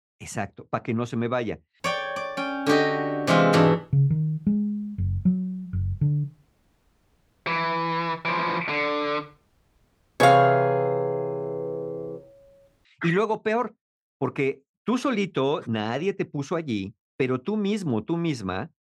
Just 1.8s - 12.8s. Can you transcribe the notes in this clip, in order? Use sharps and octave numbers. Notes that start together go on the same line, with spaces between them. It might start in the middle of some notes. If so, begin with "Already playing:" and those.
C#5 D5 G5
D5
C#4 G5
D3 F#4 G4 D#5
C3 E3 G#3 F4 E5
G#2 B2 E3 D4
C#3
D#3
G#3
F#1
F#3
F#1
D3
E3
E3 F3
D3
C3 E3 G#4 C#5 F5